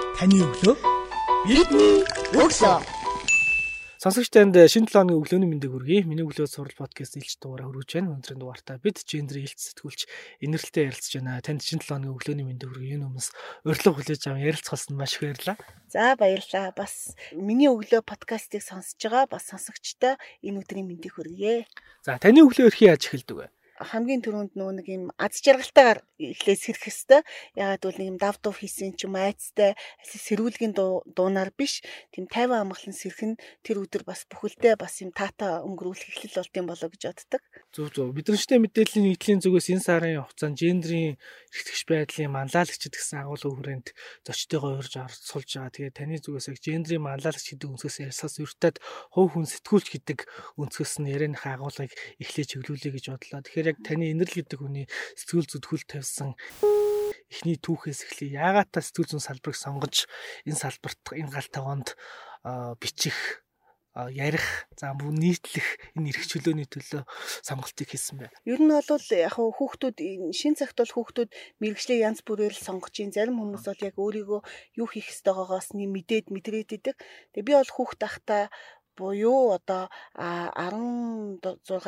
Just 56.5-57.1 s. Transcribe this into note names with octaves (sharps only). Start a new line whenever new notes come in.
G#4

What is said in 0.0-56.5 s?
Таны өглөө Бидний өглөө. Сонсогч танд шинэ 7 өдрийн өглөөний мэндийг хүргэе. Миний өглөө сурал подкаст илж дугаараа хүргэж байна. Өнөөдрийн дугаартаа бид гендер илт сэтгүүлч инэрлэлтэй ярилцж байна. Танд шинэ 7 өдрийн өглөөний мэндийг хүргэе. Энэ хүмүүс урилга хүлээж аван ярилцахсан маш их баярлалаа. За баярлалаа. Бас миний өглөө подкастыг сонсож байгаа бас сонсогчтой энэ өдрийн мэндийг хүргэе. За таны өглөө өрхий яаж эхэлдэг вэ? Хамгийн түрүүнд нөгөө нэг юм аз жаргалтайгаар эхлээ сэрэх хэвээр ягаад гэвэл нэг юм дав дув хийсэн ч юм айцтай сэрүүлгийн дуунаар биш тийм 50 амгалан сэрэх нь тэр өдөр бас бүхэлдээ бас юм таата өнгөрүүлэх эхлэл болт юм болоо гэж боддог. Зөв зөв. Бидрэнчтэй мэдээллийн нийтлийн зүгээс энэ сарын хугацаанд гендрийн эрхтгч байдлын манлайлагчд гэсэн агуулгын хүрээнд зочдойгоо урьж орцуулж байгаа. Тэгээд таны зүгээс яг гендрийн манлайлагч гэдэг өнцгөөс ярьсаас өртөд хувь хүн сэтгүүлч гэдэг өнцгөөс нь ярианых агуулгыг эхлэж чиглүүлэе гэж бодлоо. Тэгэхээр яг таны инэрл гэдэг хүний сэтгүүл зүд хөл тавьсан